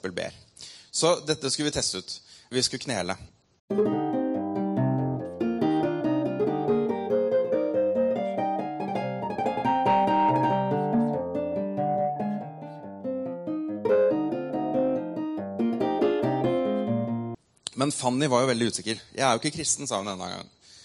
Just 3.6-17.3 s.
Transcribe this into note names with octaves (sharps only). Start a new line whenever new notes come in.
G#3 G4
G#4
D#4 G4
D3
C4
G2
G3
C3
F2
F2
A#3 F4
D#3 D#4 G4
D4 F4
C3 D#4
G3 F4
G#4
D3 D#4 G4
A#3 F4 G#4
G2 G4 A#4
A#3 G#4 C5
F3 G#4 C5
C5
D#4 A#4 D5
G2 C5 D#5
A#3 C5 D#5
D#5
G3 D5 F5
D#4 D#5 G5
D3 F5 G#5
G3 G#5
G5
F5 G#5
C3
F2 A#5
G#5
G5
F2 F5 G#5
G#5
C4 G5 A#5
G3 G5 A#5
D#4 G5 A#5
C3 A#5
G#5
G5 A#5
G3
D3
A#3
F2
D4
G3
D3
D3
G#3 F5 G#5
D#3
D4
G2
C4
F3
D#4
G#2
A#4
G3 G#4 C5
D3 D#4
C4 F4
D2 D#4
C4
F3
D#4
G2
A#3 F4
F4
F3 D#4 G4
D4 F4 G#4
C3 D#4 G4
C4 F4
G#3
A#2
A#2